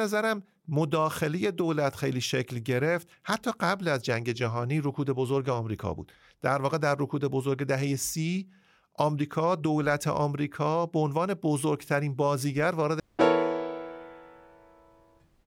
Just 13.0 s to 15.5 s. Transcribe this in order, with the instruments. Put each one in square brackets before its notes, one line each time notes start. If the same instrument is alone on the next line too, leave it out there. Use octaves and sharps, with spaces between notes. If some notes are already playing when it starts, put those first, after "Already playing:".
[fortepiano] E3 B3 E4 A4 A#4 C#5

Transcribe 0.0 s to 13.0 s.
نظرم مداخله دولت خیلی شکل گرفت حتی قبل از جنگ جهانی رکود بزرگ آمریکا بود. در واقع در رکود بزرگ دهه سی آمریکا دولت آمریکا به عنوان بزرگترین بازیگر وارد